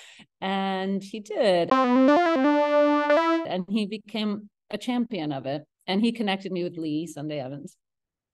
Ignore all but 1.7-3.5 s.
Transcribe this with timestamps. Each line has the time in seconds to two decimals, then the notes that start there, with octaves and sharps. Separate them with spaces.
1.71 C4
1.84 B3
1.96 C4
2.08 D4
2.16 F4
2.26 E4
2.36 C4
2.44 D4
3.10 D4
3.17 E4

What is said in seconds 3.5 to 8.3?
And he became a champion of it. And he connected me with Lee Sunday Evans.